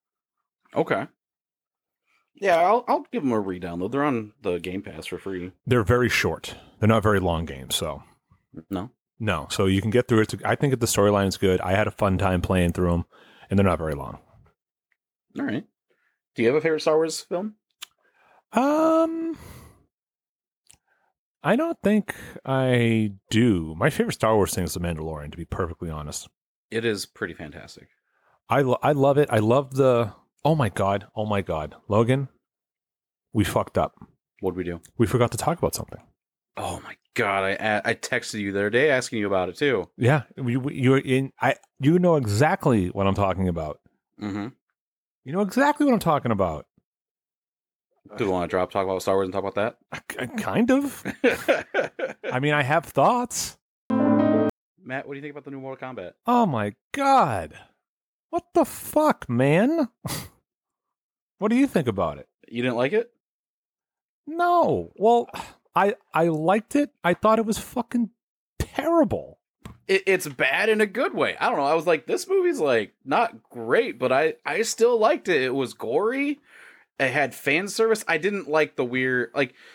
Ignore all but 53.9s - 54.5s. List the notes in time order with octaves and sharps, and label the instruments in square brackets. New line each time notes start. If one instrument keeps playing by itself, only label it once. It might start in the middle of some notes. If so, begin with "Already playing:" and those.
Already playing: [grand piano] A2 C4
D4
A2
D#4
A3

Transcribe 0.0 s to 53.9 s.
Okay. Yeah, I'll I'll give them a re-download. They're on the Game Pass for free. they're very short. They're not very long games, so No. no. So you can get through it. I think the storyline is good. I had a fun time playing through them, and they're not very long. All right. Do you have a favorite Star Wars film? Um, I don't think I do. My favorite Star Wars thing is The Mandalorian. To be perfectly honest, It is pretty fantastic. I lo- I love it. I love the. Oh my god! Oh my god, Logan, we fucked up. What'd we do? We forgot to talk about something. Oh my god! I I texted you the other day asking you about it too. Yeah, you you're in. I you know exactly what I'm talking about. Mm-hmm. You know exactly what I'm talking about. Do we want to drop talk about Star Wars and talk about that? Uh, uh, kind of. I mean, I have thoughts.